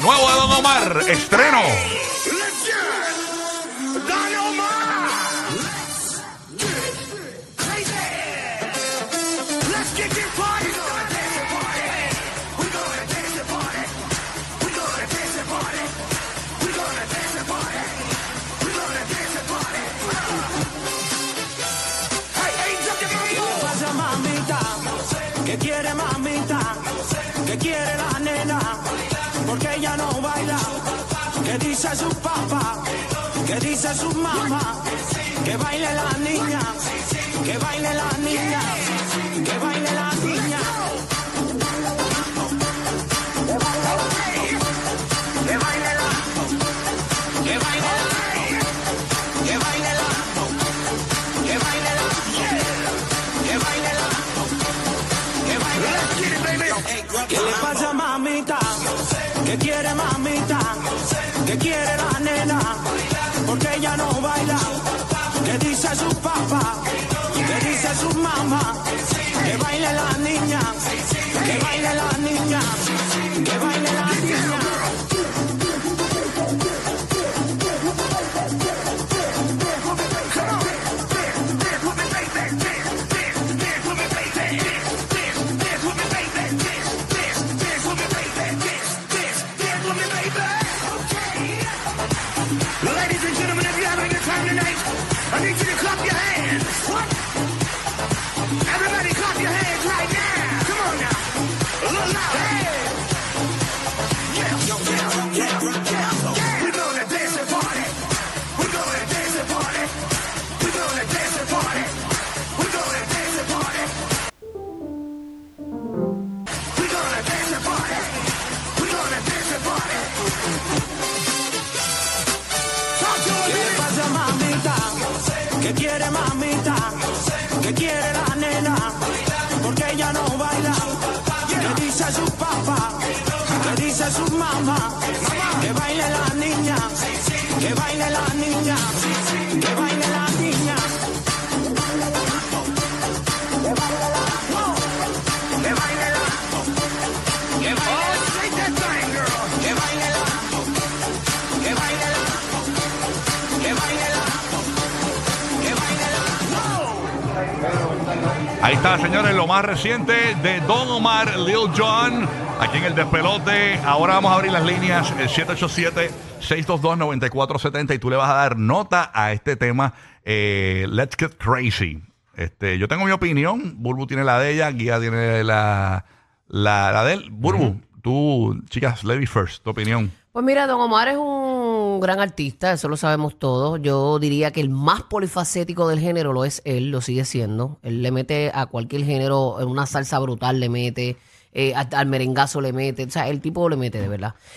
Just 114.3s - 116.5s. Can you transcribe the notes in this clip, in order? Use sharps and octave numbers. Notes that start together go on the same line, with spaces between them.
A4
G4
E4
D4
D4
A#3
A3
F3
G3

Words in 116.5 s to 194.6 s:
Ahí está, señores, lo más reciente de Don Omar, Lil Jon, aquí en el despelote. Ahora vamos a abrir las líneas, el 787-622-9470, y tú le vas a dar nota a este tema, eh, Let's Get Crazy. Este, yo tengo mi opinión, Burbu tiene la de ella, Guía tiene la, la, la de él. Burbu, tú, chicas, lady first, tu opinión. Pues mira, Don Omar es un gran artista, eso lo sabemos todos. Yo diría que el más polifacético del género lo es él, lo sigue siendo. Él le mete a cualquier género, en una salsa brutal le mete, eh, al merengazo le mete, o sea, el tipo le mete de verdad.